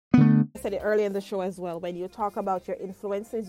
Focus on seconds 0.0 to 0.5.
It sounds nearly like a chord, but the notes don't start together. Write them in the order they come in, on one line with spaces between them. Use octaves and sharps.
B3 D3 A3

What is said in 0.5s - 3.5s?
said it earlier in the show as well. When you talk about your influences,